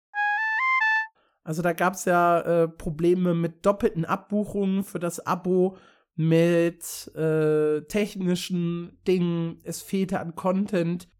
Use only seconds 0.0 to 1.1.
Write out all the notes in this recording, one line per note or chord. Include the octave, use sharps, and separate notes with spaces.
G#5
A5
C6
A5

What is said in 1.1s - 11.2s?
Also da gab's ja äh, Probleme mit doppelten Abbuchungen für das Abo, mit äh, technischen Dingen, es fehlte an Content.